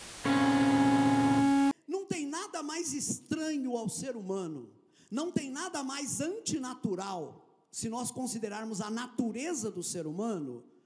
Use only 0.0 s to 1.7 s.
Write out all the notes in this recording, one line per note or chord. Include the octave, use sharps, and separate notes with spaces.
A#2 C#3 C4 C#4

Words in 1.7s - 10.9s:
não tem nada mais estranho ao ser humano, não tem nada mais antinatural se nós considerarmos a natureza do ser humano,